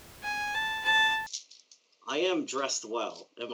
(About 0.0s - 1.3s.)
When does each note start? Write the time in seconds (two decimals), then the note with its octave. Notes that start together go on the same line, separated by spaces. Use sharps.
0.23 G#5
0.54 A5
0.85 A5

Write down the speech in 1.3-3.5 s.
I am dressed well. Am